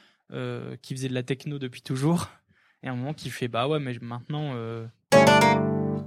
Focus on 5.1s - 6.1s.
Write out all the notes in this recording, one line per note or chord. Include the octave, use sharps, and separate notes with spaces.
G2 D3 A3 C#4 E4 G4
D4
A#3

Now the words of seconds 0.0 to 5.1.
euh, qui faisait de la techno depuis toujours. Et à un moment qui fait bah ouais mais maintenant euh,